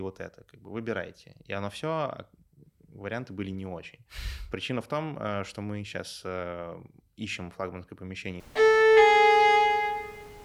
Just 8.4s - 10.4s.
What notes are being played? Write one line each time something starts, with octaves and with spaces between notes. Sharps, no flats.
A4
G#4